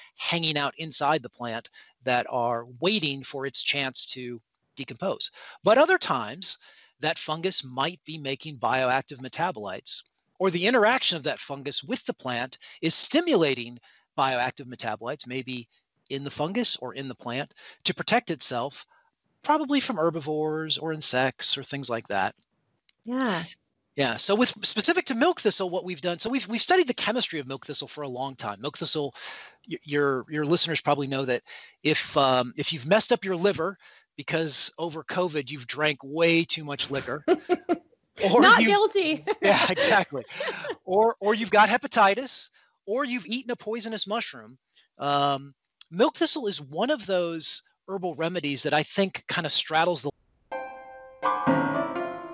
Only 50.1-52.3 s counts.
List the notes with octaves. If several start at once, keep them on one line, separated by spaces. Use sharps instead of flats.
C5 G5
C5 F#5 G#5 B5 C6 D6
A1 D#3 C4 C#4 C5 A#5
E4 D5
F4